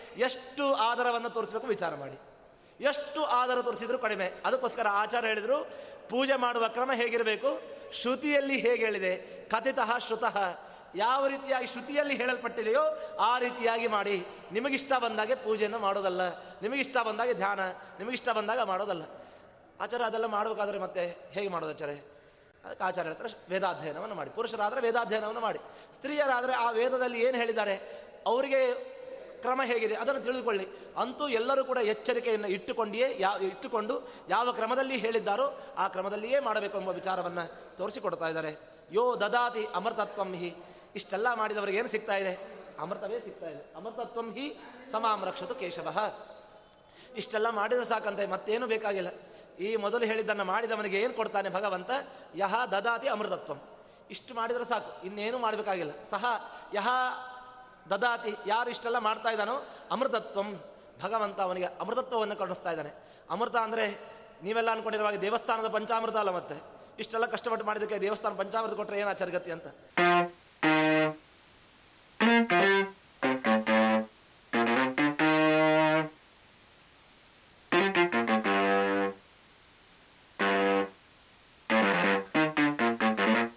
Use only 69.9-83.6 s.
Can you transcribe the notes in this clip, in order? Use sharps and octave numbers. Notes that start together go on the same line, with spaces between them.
F3
D#3
A3
A#3
F3
G3
C3
A2
A2
A#2
A#2
C3
D3
D#3
F3
G3
F3
A#2
A2
G2
G2
A2
G2
F2
G2
D#3
D3
A#2
A2
G2
A2
A#2